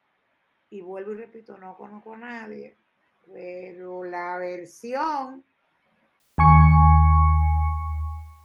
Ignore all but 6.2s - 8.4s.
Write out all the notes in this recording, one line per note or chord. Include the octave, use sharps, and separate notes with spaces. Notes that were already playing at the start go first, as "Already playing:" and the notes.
D#2 G#5 C#6 C#7